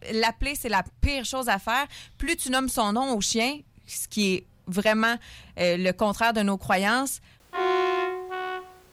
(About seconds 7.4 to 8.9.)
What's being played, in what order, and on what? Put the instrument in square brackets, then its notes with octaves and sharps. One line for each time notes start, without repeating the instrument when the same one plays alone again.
[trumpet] F4 [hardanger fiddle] F#4
[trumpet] F#4